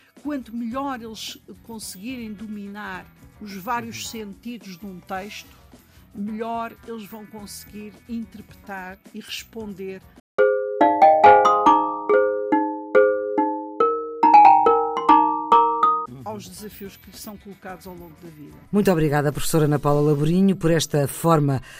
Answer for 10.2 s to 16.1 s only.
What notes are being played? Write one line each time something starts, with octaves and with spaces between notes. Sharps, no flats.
G#4 C5
D#4 D5 F5
D#5 G5
G#4 C5 F5 G#5
C6 D#6
D#4 A#5 D6
G#4 C5
D#4
G#4 C5
D#4
A#4
D#4 A#5
G#5
G5 A#5
A#4
C6
D#4 A#5 D6
A#4 A#5 D6
D#6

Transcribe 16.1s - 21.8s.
aos desafios que lhes são colocados ao longo da vida. Muito obrigada, professora Ana Paula Laborinho, por esta forma